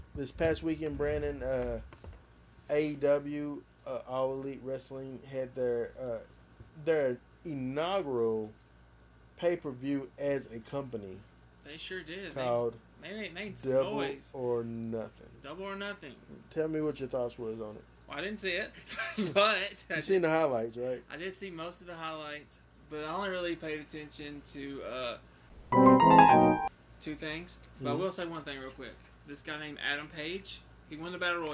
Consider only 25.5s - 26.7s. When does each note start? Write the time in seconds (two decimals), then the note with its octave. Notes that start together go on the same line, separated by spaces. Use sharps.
25.72 B2 G3 C4 B5
25.86 C6
26.00 E3 G#3 C4 A#5
26.10 A5
26.19 G#5
26.28 B2 F#3 A#3 D#4 G5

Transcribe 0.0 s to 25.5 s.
this past weekend. Brandon, uh, AEW, uh, All Elite Wrestling had their uh, their inaugural pay per view as a company They sure did. called They, they made, some Double noise. or Nothing. Double or nothing. Tell me what your thoughts was on it. Well, I didn't see it, but You seen the highlights, right? I did see most of the highlights, but I only really paid attention to uh,